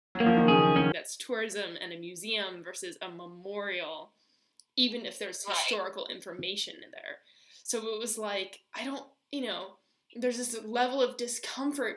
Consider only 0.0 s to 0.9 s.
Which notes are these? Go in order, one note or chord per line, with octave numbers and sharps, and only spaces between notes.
F#3
A#3
F3
D#3
C#3 G#4
D#3 C#4